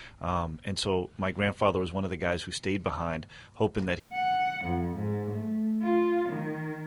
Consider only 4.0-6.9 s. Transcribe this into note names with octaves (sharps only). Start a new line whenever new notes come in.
F#5
F2
G#2
A3
F4
D#3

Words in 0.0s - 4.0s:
Um, and so my grandfather was one of the guys who stayed behind hoping that